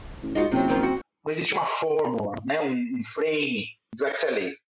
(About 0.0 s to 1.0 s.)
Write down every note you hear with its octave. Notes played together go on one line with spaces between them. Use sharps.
A1
G#2 D#4 F4 F#4
F#1 C3 F#3 C4
G2 D#3 F3
F#4